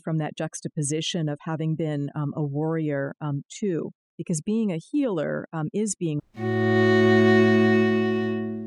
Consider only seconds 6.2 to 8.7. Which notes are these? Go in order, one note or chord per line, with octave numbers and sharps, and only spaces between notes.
A2 F#4